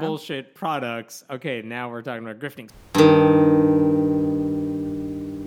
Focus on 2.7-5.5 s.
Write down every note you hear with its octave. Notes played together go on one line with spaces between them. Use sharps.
G2 D#3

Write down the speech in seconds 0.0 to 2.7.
bullshit products. Okay, now we're talking about grifting.